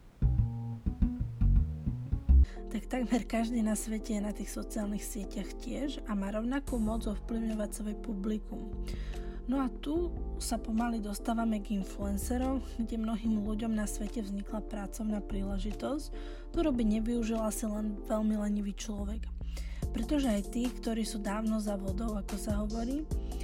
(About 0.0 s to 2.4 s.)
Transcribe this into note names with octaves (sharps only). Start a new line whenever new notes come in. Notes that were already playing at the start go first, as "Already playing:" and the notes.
B1
A#2
B3
B3
A#2
F#1
D#2
B2
C#4
C2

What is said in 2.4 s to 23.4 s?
tak takmer každý na svete je na tých sociálnych sieťach tiež a má rovnakú moc ovplyvňovať svoje publikum. No a tu sa pomaly dostávame k influencerom, kde mnohým ľuďom na svete vznikla pracovná príležitosť, ktorú by nevyužil asi len veľmi lenivý človek. Pretože aj tí, ktorí sú dávno za vodou, ako sa hovorí,